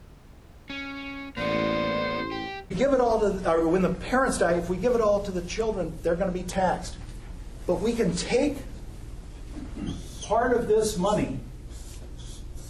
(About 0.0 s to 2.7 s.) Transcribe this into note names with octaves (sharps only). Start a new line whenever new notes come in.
C#4
A1 A#3 B3 C5 D5
G4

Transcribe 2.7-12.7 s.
give it all to, or when the parents die, if we give it all to the children, they're going to be taxed. But we can take part of this money